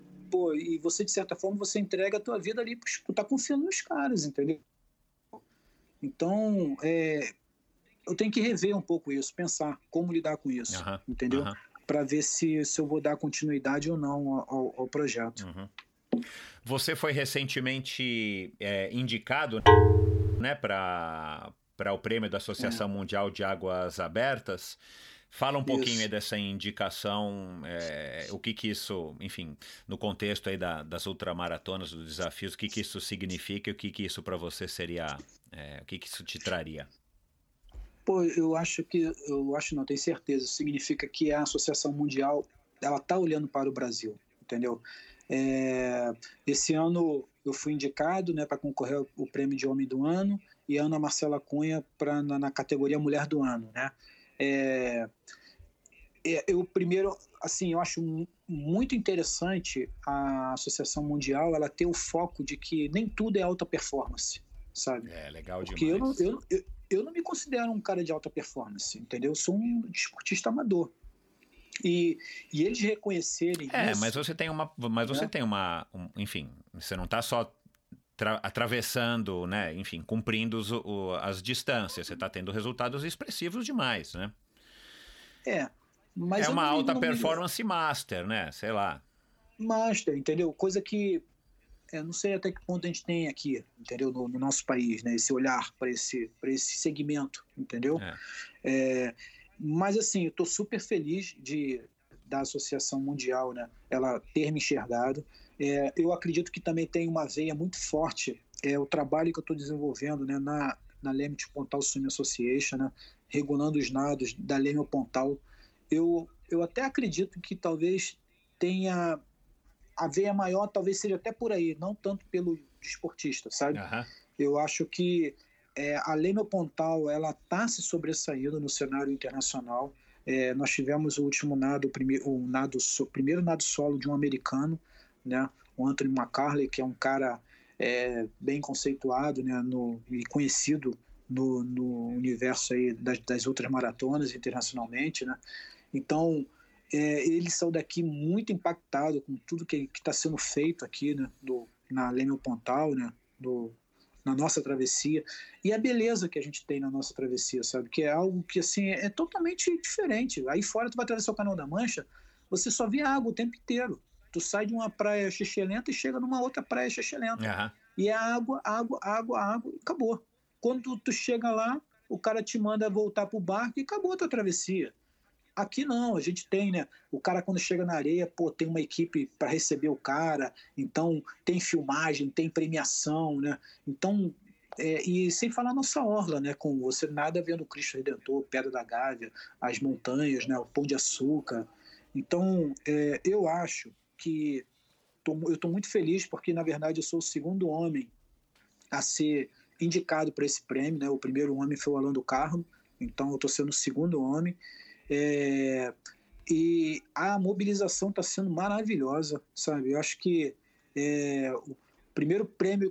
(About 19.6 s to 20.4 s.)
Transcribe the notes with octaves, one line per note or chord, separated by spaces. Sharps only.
F2 G#2 G#4 A4 A#5 C6